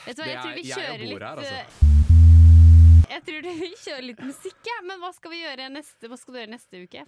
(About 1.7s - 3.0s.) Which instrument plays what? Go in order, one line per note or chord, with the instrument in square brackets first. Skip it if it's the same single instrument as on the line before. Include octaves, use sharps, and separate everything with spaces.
[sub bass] D2
E2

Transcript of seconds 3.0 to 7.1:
Jeg tror vi kjører litt musikk, jeg. Men hva skal vi gjøre neste, hva skal du gjøre neste uke?